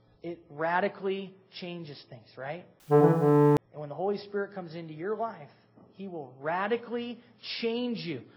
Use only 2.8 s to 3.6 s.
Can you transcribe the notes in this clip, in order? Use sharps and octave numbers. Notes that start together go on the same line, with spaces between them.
D3
E3
D3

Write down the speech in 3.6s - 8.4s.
And when the Holy Spirit comes into your life, He will radically change you.